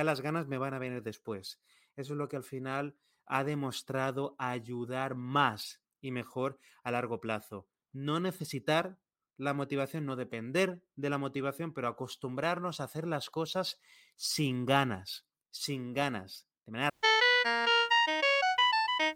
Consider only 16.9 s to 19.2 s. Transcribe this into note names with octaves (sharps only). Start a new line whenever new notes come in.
A4
B4
A#3
A#4
A#5
D#4
C#5
F#5
B5
A5
B5
D#4